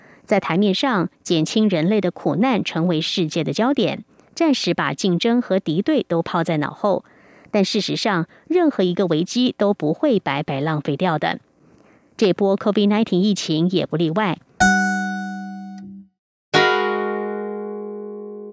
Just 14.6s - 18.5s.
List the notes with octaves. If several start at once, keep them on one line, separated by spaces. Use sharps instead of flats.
G3 D#4 F#5
G#3 F#4 A#4 F5 B5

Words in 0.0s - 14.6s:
在台面上减轻人类的苦难成为世界的焦点，暂时把竞争和敌对都抛在脑后。但事实上，任何一个危机都不会白白浪费掉的。这波 COVID-19 疫情也不例外。